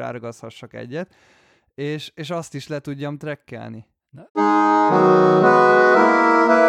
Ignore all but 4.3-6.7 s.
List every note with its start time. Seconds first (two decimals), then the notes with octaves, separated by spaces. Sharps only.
4.36 G#3 D#4 G#4
4.89 D#3 F#3 B3 F#4
5.41 G#3 B3 F#4 B4
5.93 A#3 E4 A#4 E5
6.46 A#3 E4 B4 E5